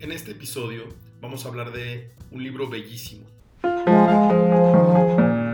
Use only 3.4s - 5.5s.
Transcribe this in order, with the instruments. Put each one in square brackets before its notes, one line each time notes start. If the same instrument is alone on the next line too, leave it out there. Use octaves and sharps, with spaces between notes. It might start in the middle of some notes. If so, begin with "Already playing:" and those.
[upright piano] F4
[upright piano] F3 [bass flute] G#3
[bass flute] G#3 [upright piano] F5
[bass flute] F3 [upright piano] G#3
[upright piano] G#4
D#3
G#4
A#2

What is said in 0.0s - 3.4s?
En este episodio vamos a hablar de un libro bellísimo.